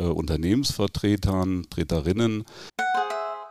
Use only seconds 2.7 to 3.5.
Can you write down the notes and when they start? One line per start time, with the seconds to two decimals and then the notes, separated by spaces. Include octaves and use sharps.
2.79 F#5
2.94 G#4 C5
3.10 E5